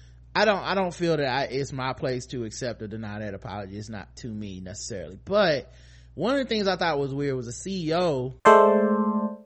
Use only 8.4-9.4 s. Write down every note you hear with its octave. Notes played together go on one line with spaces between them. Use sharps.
G#3 A3 A4 C5 D5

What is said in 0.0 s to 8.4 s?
I don't, I don't feel that I, it's my place to accept or deny that apology. It's not to me necessarily. But one of the things I thought was weird was a CEO